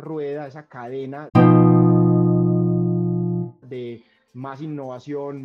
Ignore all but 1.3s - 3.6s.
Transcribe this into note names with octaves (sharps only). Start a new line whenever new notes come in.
B2 F3 D#4 G5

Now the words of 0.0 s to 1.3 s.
rueda, esa cadena